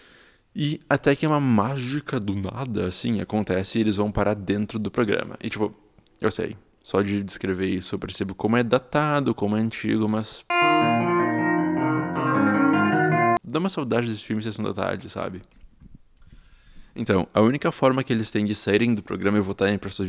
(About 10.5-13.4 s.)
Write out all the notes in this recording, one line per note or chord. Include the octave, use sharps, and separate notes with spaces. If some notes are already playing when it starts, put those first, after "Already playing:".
Already playing: F4
D#3
A#2
F3
F4
A#2 D#4
F3
F2
C3 D#3
F2
C3 D#3
C4
G#2 C#4
C4
D#3 C#4
G#2 F4
F4
D#3 F#4
A#2 F4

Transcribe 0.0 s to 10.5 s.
E até que uma mágica do nada, assim, acontece e eles vão parar dentro do programa. E tipo, eu sei, só de descrever isso eu percebo como é datado, como é antigo, mas